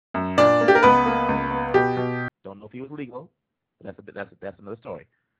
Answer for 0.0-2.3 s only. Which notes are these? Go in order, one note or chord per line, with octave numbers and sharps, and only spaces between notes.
F#2
A#2 D4 D5
A#3
G4
A#4
C#2 B3 B4
A#3
C#2
B3
B2 G4
B2